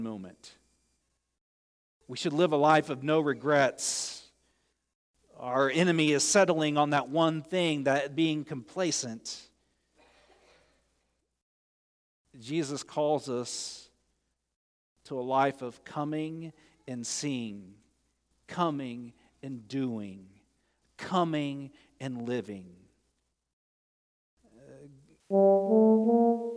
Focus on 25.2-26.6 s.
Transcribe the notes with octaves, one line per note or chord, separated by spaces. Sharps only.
G3
A3
A#3